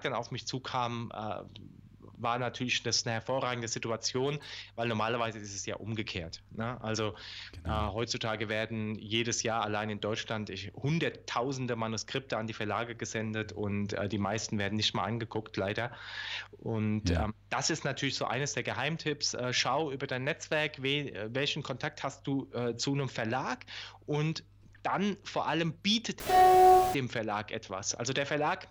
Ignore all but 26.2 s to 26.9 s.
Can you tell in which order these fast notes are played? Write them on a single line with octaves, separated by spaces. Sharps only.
E5 F#4 C#5